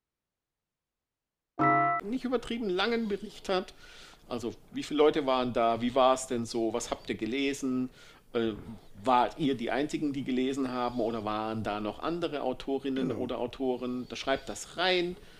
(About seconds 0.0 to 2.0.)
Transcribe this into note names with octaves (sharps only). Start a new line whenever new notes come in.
C#3 D#4 F4 G#4 D6 E6 B6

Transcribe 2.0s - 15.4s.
nicht übertrieben langen Bericht hat. Also wie viele Leute waren da, wie war es denn so, was habt ihr gelesen, äh, wart ihr die Einzigen, die gelesen haben oder waren da noch andere Autorinnen oder Autoren? Da schreibt das rein.